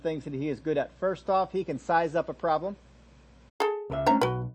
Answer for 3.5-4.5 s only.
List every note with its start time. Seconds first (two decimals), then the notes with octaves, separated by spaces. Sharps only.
3.60 G#4 A4
3.90 C#2 A#4 E5
4.06 A3 C#4 D4 C5 E5 A#5
4.21 B1 F#4 B4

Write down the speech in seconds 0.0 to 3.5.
things that he is good at. First off, he can size up a problem.